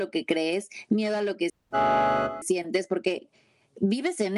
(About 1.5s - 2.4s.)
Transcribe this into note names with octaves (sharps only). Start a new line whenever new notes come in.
D2 B2 C#4 G#4 E5 F#6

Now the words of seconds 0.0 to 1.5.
lo que crees, miedo a lo que